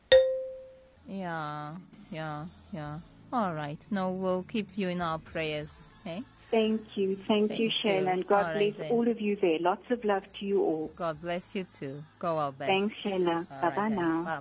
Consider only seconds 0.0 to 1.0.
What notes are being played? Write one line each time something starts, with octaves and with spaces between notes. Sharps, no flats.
C5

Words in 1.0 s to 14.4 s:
Yeah, yeah, yeah. All right. No, we'll keep you in our prayers. Okay? Thank you. Thank, Thank you, Shayla. And God All right, bless then. all of you there. Lots of love to you all. God bless you too. Go well, Beth. Thanks, Shayla. All Bye right bye now.